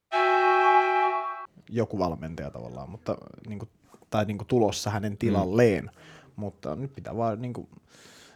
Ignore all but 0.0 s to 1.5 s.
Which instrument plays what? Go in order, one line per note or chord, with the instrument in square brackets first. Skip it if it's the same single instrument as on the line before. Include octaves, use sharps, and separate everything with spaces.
[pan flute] F#4 [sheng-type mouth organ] E5 G5 [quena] G#5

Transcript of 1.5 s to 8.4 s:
joku valmentaja tavallaan, mutta, niin kuin, tai niin kuin tulossa hänen tilalleen, mm. mutta nyt pitää vaan niin kuin,